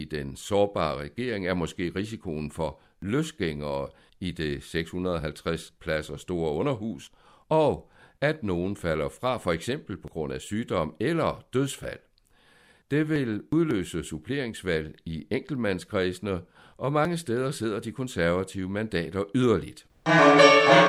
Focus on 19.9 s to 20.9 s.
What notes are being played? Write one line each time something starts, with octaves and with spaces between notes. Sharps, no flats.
D#3 E3
C#3
A4 C#5 D5
C3 D#3 F3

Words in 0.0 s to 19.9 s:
den sårbare regering er måske risikoen for løsgængere i det 650 pladser store underhus, og at nogen falder fra for eksempel på grund af sygdom eller dødsfald. Det vil udløse suppleringsvalg i enkeltmandskredsene, og mange steder sidder de konservative mandater yderligt.